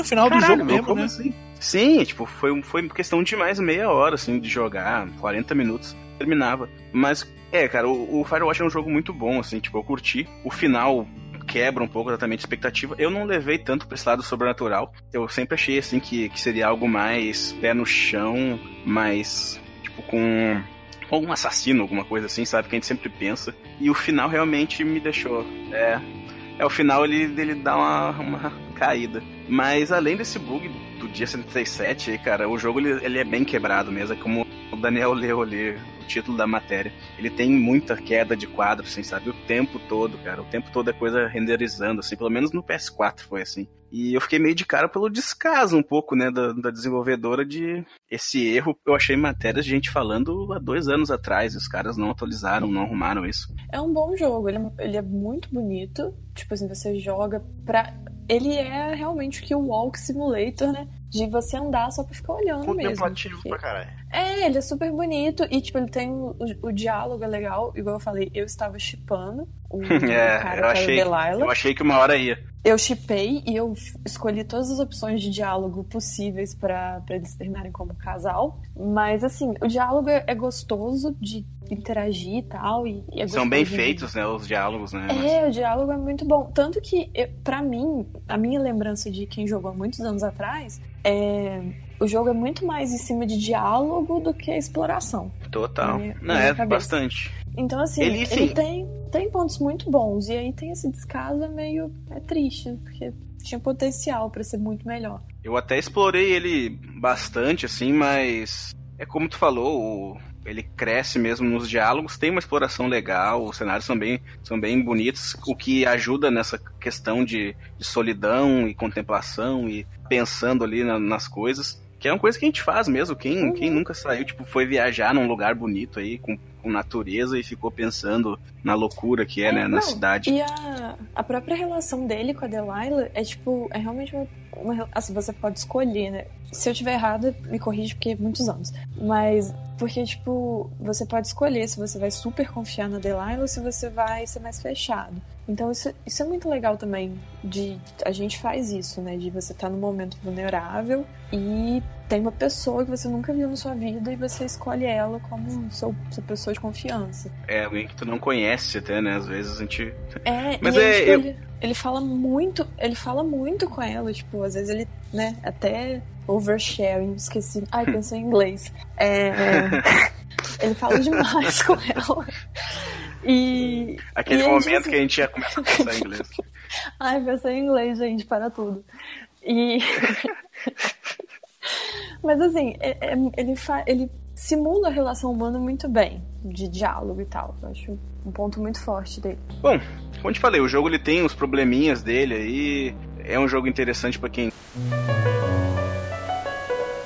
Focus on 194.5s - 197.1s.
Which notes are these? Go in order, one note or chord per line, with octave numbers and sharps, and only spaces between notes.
B2
D5
A2 C#5
B4
F#2 C#5
D5
E5
F#5
C#5
B4
C#5